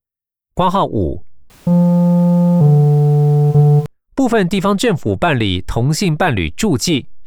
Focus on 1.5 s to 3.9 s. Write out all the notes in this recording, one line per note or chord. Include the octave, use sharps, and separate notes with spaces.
F3
D3
D3